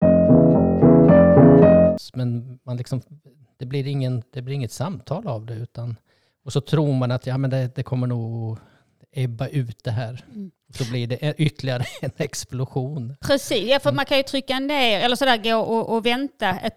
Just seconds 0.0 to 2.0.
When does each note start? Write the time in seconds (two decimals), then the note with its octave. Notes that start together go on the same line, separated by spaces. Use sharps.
0.01 F1 D#5
0.28 E2 C#3 E3
0.55 F1
0.82 E2 C#3 E3
1.08 F1 D5
1.36 E2 C#3 E3
1.62 F1 D#5